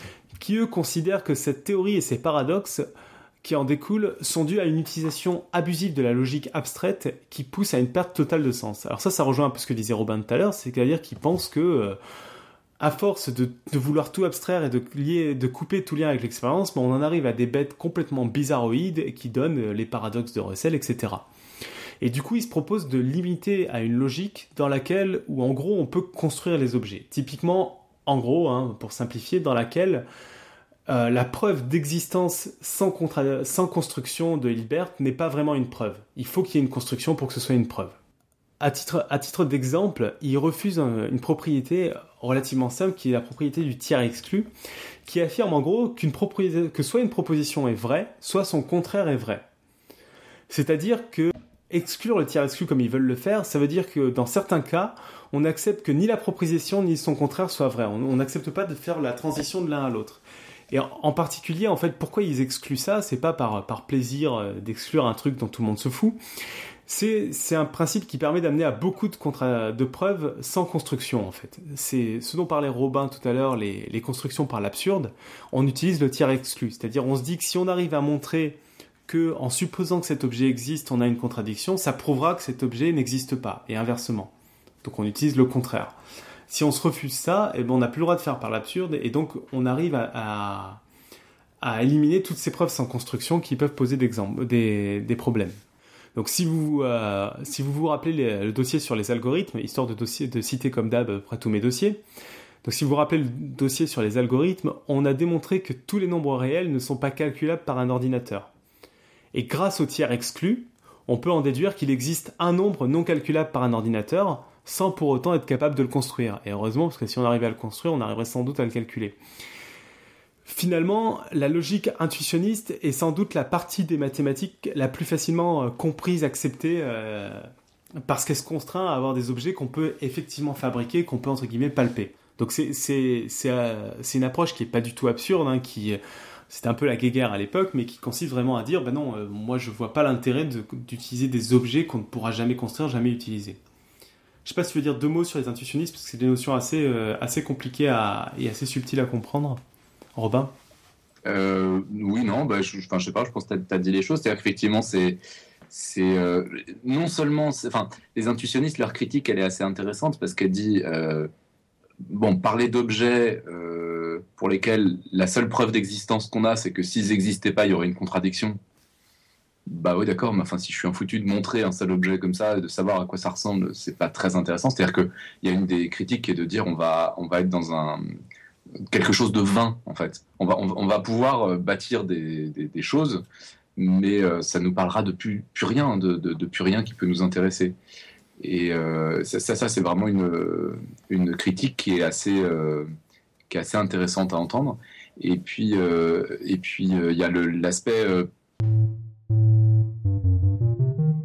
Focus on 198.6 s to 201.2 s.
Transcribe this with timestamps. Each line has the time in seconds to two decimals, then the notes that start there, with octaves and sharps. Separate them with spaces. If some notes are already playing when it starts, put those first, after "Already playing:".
Already playing: A2
199.30 A2
200.05 G2
200.23 F#2
200.42 G2
200.60 A#2
200.79 C3
200.98 D#3